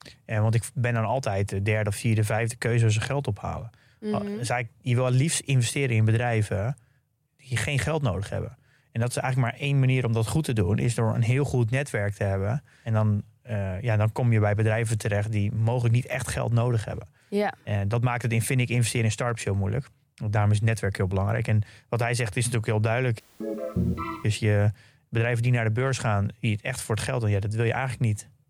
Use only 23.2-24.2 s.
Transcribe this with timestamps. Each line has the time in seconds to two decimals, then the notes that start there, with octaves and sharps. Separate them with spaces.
23.40 A3 E4 G#4 C#5
23.58 C5 D5 E5
23.75 F2 B2 F3 F#3 A#3
23.97 E4 B5 C6 D6 E6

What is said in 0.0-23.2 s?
En want ik ben dan altijd de derde, vierde, vijfde keuze als ze geld ophalen. Mhm. Dus eigenlijk, je wil het liefst investeren in bedrijven die geen geld nodig hebben. En dat is eigenlijk maar één manier om dat goed te doen, is door een heel goed netwerk te hebben. En dan, eh, ja, dan kom je bij bedrijven terecht die mogelijk niet echt geld nodig hebben. Ja. En dat maakt het in, vind ik, investeren in startups heel moeilijk. Want Daarom is het netwerk heel belangrijk. En wat hij zegt is natuurlijk heel duidelijk.